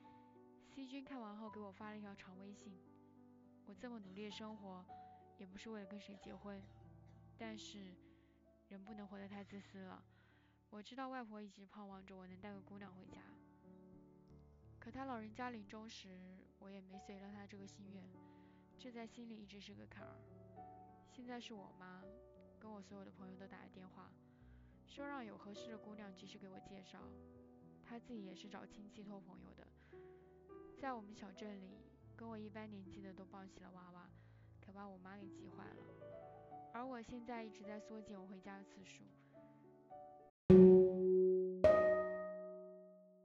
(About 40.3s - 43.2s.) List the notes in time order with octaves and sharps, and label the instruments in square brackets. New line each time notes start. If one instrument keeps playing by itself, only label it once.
[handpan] F#3
D#5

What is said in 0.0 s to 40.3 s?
C 君看完后给我发了一条长微信，我这么努力的生活，也不是为了跟谁结婚，但是人不能活得太自私了。我知道外婆一直盼望着我能带个姑娘回家，可她老人家临终时，我也没随了她这个心愿，这在心里一直是个坎儿。现在是我妈跟我所有的朋友都打了电话，说让有合适的姑娘及时给我介绍。她自己也是找亲戚托朋友的，在我们小镇里，跟我一般年纪的都抱起了娃娃，可把我妈给急坏了。而我现在一直在缩减我回家的次数。